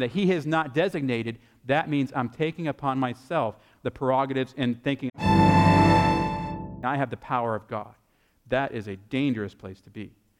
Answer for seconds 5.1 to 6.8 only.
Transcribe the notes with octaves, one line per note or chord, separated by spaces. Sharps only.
G1 C2 F2 D3 E3 A5